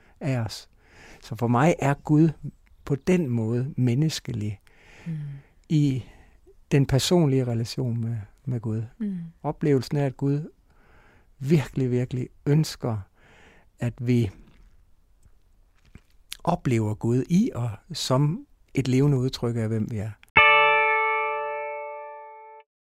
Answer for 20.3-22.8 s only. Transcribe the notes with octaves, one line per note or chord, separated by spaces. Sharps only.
A4 D5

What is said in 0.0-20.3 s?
af os. Så for mig er Gud på den måde menneskelig Mm. i den personlige relation med, med Gud. Mm. Oplevelsen af, at Gud virkelig, virkelig ønsker, at vi oplever Gud i og som et levende udtryk af, hvem vi er.